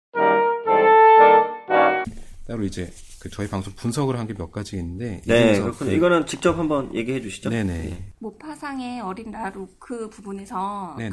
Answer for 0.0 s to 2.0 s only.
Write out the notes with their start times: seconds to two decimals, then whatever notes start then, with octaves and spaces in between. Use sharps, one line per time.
0.15 F#2 D#3 G3 A#3 A#4
0.67 G#2 E3 G3 C4 A4
1.18 D#3 G3 A#3 D4
1.70 G2 D#3 G3 A#3 C#4 F#4